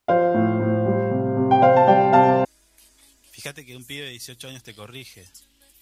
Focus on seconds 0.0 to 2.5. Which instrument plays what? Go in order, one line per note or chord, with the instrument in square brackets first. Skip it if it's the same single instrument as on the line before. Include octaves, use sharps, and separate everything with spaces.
[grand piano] F3 C5 F5
A2
A2
G3
C3
C3
G5
C3 C5 F5
A5
G3 D5 G5
C3 F5 A5